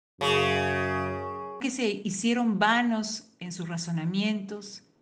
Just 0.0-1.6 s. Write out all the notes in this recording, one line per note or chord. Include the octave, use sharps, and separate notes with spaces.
F#2 C#3